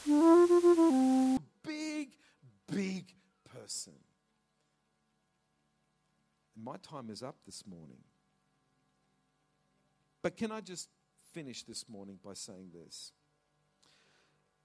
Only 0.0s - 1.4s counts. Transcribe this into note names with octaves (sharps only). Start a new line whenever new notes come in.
D4
E4
F4
F4
F4
E4
C4